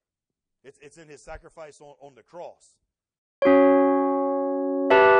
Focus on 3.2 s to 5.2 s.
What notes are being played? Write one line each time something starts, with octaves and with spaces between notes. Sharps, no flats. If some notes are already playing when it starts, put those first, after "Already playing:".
C#4 F#4 C#5
G4 B4 E5 A5